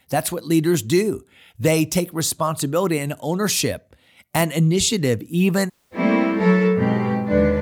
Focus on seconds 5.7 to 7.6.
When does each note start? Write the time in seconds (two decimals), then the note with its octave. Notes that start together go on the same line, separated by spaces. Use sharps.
5.94 G3 A3 A#3 C4 E4
6.38 F#3 E4 A4 A#4
6.75 G#2 B2 C4 G4
7.25 D#2 D3 G#3 D4 B4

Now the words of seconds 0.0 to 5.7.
That's what leaders do. They take responsibility and ownership and initiative, even